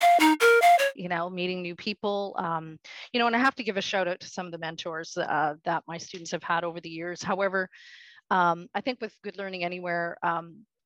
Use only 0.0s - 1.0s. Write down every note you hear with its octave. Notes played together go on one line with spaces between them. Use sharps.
F5
D#4
A#4
F5
C#5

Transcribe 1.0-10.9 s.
You know, meeting new people. Um, you know, and I have to give a shout out to some of the mentors uh, that my students have had over the years. However, um, I think with Good Learning Anywhere, um,